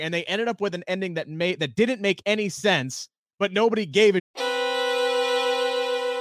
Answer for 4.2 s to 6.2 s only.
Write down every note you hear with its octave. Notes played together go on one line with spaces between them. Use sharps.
C4 B4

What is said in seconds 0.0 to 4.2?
and they ended up with an ending that made that didn't make any sense, but nobody gave a